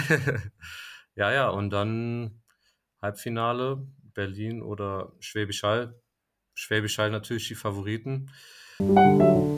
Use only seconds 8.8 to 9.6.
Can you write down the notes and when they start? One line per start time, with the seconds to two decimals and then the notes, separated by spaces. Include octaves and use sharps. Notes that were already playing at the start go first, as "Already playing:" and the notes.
Already playing: G2
8.88 G3
8.96 F#5
9.04 D3
9.19 F#3 E5
9.35 D3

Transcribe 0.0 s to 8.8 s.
ja, ja, und dann Halbfinale Berlin oder Schwäbisch Hall. Schwäbisch Hall natürlich die Favoriten.